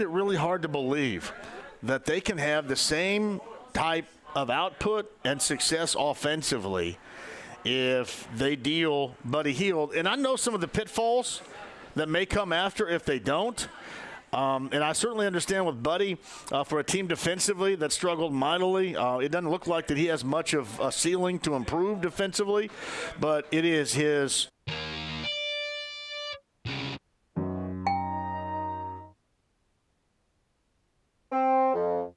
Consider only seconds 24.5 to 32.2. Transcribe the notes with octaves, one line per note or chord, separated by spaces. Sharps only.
D#2 A#3
D5
C2 C#3
F#2 D#3 E3 F#4
D#4 G5 A#5
C4
F2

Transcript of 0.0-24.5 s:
it really hard to believe that they can have the same type of output and success offensively if they deal Buddy Hield. And I know some of the pitfalls that may come after if they don't. Um, and I certainly understand with Buddy uh, for a team defensively that struggled mightily. Uh, it doesn't look like that he has much of a ceiling to improve defensively, but it is his